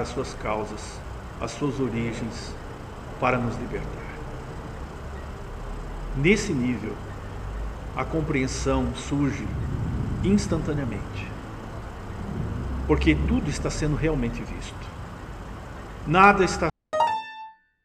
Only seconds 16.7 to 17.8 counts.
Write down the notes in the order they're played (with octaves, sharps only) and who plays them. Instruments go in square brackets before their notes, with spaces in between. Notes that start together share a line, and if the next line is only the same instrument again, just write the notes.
[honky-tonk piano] D#5
A#5
A5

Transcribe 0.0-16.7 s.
as suas causas, as suas origens, para nos libertar. Nesse nível, a compreensão surge instantaneamente. Porque tudo está sendo realmente visto. Nada está